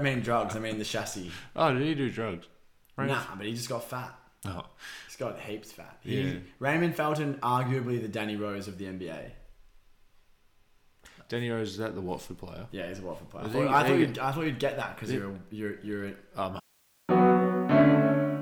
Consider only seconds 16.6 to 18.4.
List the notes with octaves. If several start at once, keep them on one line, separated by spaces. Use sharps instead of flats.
F#3 B3 F#4
D3 A3 C#4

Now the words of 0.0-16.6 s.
mean drugs. I mean the chassis. oh, did he do drugs? Raymond- Nah, but he just got fat. Oh, He's got heaps fat. He, Yeah. Raymond Felton, arguably the Danny Rose of the NBA. Danny Rose is that the Watford player? Yeah, he's a Watford player. I thought, he- I, thought you'd, I thought you'd get that because you're a, you're you're a, I'm a